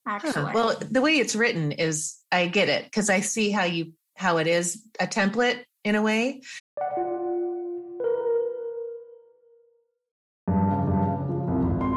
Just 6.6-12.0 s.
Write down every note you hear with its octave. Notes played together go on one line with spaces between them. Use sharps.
D5 F#5
F4
A#4 B4
G2
C#3
G2
C#3
F3
C2
G#1
C6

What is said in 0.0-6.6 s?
Actually, huh. well, the way it's written is I get it because I see how you how it is a template in a way